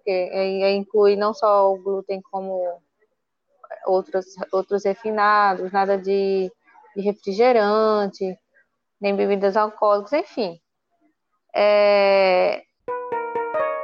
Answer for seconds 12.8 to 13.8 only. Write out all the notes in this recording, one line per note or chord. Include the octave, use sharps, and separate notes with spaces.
B4
A#4
A#4
D#5
C#5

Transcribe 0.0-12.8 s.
Que é, é, inclui não só o glúten como outros, outros refinados, nada de de refrigerante, nem bebidas alcoólicas, enfim. É,